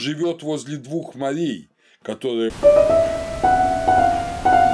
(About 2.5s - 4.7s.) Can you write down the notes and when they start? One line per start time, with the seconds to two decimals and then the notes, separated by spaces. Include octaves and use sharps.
2.63 D5
2.76 D#5
2.89 E5
3.43 F#5
3.88 F#5
3.98 F5
4.45 F#5
4.53 F5